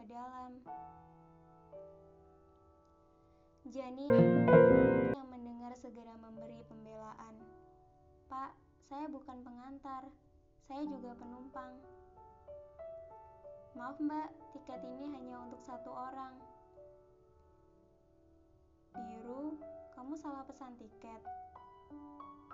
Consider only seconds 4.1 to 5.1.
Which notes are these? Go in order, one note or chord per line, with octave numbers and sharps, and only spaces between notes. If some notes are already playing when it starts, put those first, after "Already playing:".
Already playing: A#2 A#4 C5
F3
A#2
B4
F3 A#4 C5
C2
C2